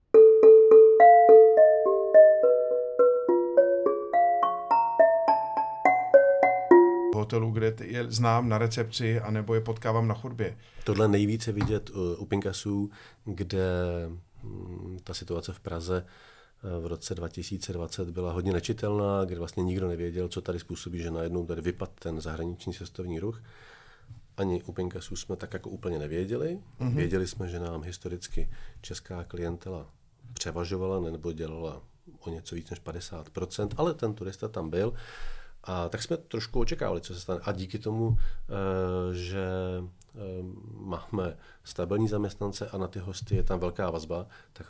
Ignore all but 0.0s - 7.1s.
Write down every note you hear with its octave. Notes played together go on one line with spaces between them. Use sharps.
A4
A4
A4
F5
A4
D#5
G4
D#5
B4
B4
B4
F4
C#5
G#4
F5
C#6
A#5
E5
A5
A5
F#5
C#5
F#5
F4